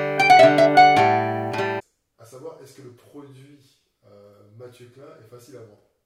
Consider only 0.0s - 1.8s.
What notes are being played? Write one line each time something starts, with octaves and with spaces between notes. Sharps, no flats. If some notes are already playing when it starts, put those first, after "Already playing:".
Already playing: D3 G3
G5
F#5
D3 G3 E5
E5
F#5
A2 G3
A2 G3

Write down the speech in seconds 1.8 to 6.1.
à savoir est-ce que le produit euh, Mathieu Klein est facile à vendre?